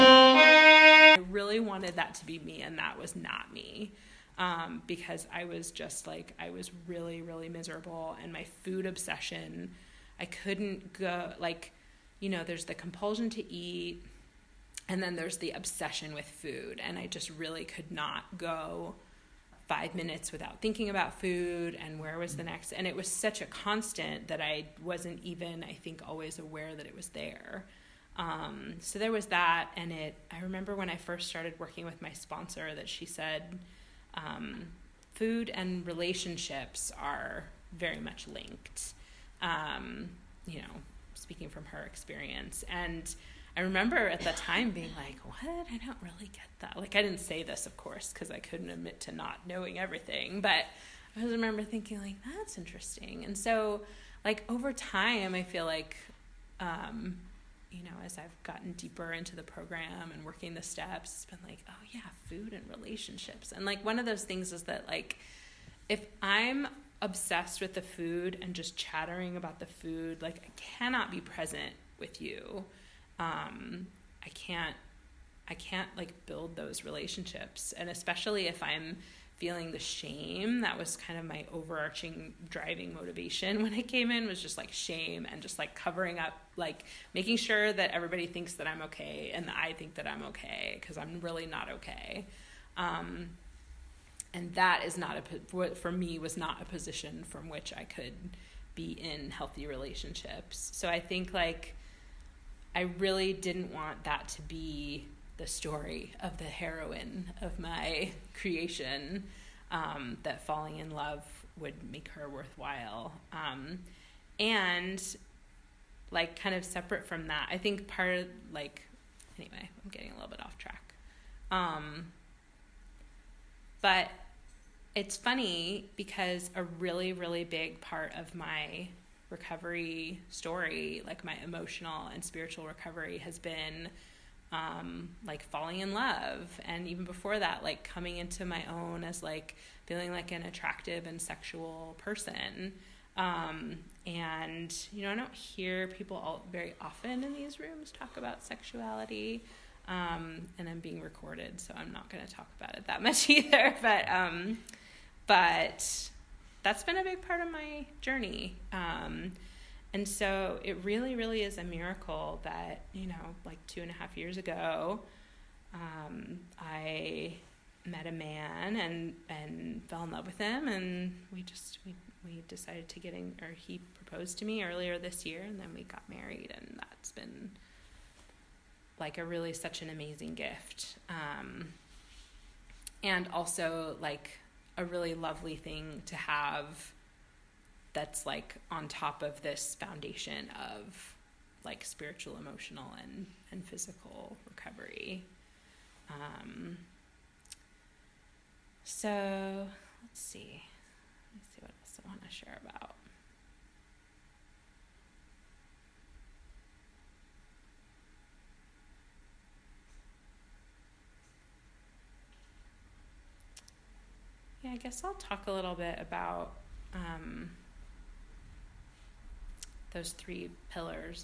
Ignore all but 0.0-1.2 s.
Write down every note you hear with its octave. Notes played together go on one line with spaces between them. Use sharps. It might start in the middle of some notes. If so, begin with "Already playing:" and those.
Already playing: C4
D#4